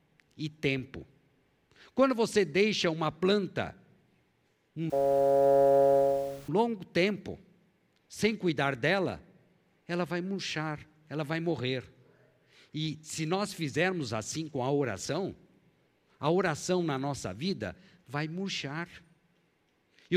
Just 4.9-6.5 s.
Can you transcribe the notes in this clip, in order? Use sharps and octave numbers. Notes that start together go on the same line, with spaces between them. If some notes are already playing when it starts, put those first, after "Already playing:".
C#3